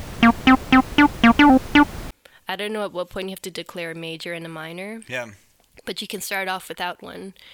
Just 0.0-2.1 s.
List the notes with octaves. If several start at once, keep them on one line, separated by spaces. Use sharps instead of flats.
A#3
C4
C4
D4
A#3
D4
C4
D4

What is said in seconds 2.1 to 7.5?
I don't know at what point you have to declare a major and a minor, Yeah. but you can start off without one,